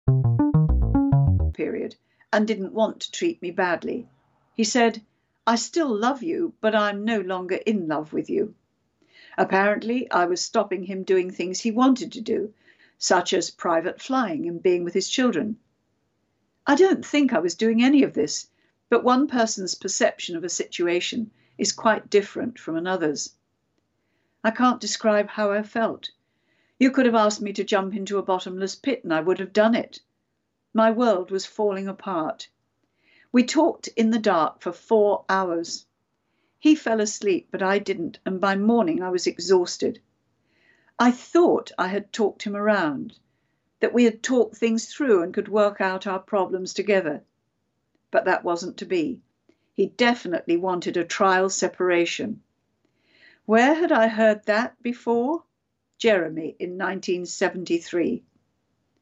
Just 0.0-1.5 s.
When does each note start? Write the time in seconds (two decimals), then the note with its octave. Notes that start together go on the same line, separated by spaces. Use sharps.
0.08 C3
0.24 A#2
0.39 D4
0.54 D#3
0.69 B1
0.82 A1
0.95 C#4
1.12 C#3
1.27 F#2
1.40 D#2